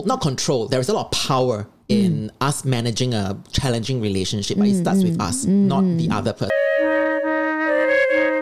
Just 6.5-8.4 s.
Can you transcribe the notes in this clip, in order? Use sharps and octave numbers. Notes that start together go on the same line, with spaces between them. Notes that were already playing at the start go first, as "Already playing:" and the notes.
Already playing: C#5 D#5
D#4
D#4
C5 D5
C#5
D#4 C#5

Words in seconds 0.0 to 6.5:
Not control. There is a lot of power. In us managing a challenging relationship, but it starts with us, not the other person.